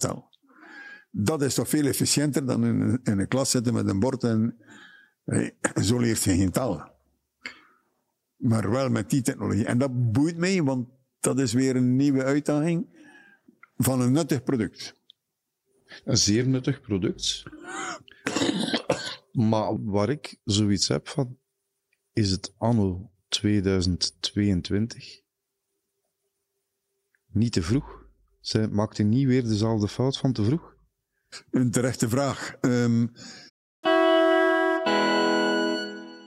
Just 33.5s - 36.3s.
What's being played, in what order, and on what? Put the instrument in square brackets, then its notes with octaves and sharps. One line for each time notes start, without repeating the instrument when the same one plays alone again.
[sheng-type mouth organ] E4 [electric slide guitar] F#4
[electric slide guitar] G#3 B3 E4 [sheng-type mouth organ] F#6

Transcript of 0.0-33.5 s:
taal. Dat is toch veel efficiënter dan in een, in een klas zitten met een bord en zo leert je geen taal. Maar wel met die technologie. En dat boeit mij, want dat is weer een nieuwe uitdaging van een nuttig product. Een zeer nuttig product. Maar waar ik zoiets heb van, is het anno 2022 niet te vroeg? Zij maakte niet weer dezelfde fout van te vroeg? Een terechte vraag. Um,